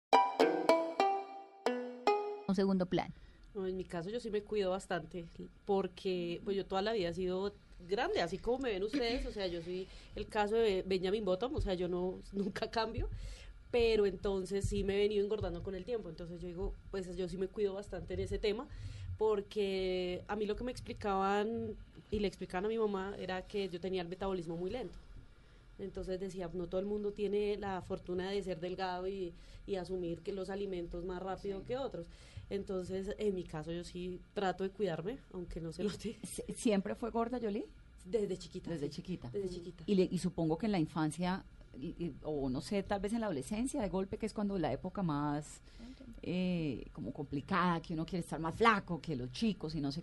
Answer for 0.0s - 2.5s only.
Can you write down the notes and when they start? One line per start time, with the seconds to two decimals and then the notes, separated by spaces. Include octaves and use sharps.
0.13 G5 B5
0.40 D#3 E3 F#3
0.69 E4
1.00 G4
1.66 B3
2.07 G#4